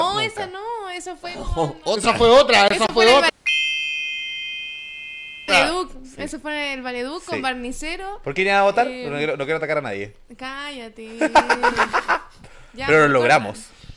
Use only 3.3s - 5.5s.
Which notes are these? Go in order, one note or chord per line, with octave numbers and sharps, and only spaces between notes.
C7 D#7 E7 G7